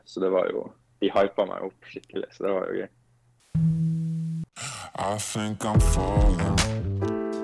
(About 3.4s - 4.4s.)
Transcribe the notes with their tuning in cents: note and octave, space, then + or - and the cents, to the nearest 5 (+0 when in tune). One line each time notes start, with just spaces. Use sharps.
E3 -25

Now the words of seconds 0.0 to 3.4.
Så det var jo De hypa meg opp skikkelig, så det var jo gøy.